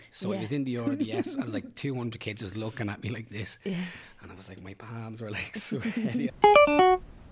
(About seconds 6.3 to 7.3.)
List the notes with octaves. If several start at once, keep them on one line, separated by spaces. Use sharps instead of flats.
G#4
D5
D4
F#4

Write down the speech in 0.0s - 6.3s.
So I was in the RDS, I was like 200 kids just looking at me like this, and I was like, my palms were like sweaty.